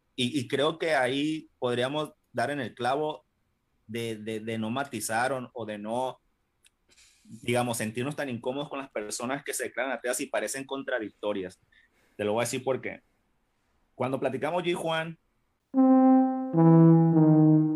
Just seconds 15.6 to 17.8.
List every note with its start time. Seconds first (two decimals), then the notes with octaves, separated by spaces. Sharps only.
15.76 C4
16.54 E3
17.13 D#3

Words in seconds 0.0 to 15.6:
Y, y creo que ahí podríamos dar en el clavo de, de, de no matizar o, o, de no, digamos, sentirnos tan incómodos con las personas que se declaran ateas y parecen contradictorias. Te lo voy a decir porque cuando platicamos yo y Juan,